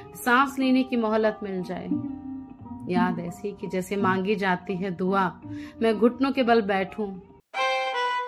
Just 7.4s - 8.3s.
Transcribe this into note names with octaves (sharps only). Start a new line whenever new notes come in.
C5 G5
B4